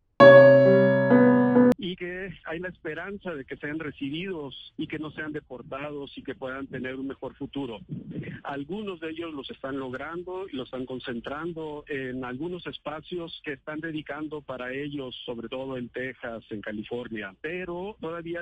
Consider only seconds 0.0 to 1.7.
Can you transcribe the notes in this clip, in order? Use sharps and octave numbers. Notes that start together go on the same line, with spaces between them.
C3 C#5
G3
B3
B3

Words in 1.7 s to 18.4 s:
y que hay la esperanza de que sean recibidos y que no sean deportados y que puedan tener un mejor futuro. Algunos de ellos los están logrando y los están concentrando en algunos espacios que están dedicando para ellos, sobre todo en Texas, en California, pero todavía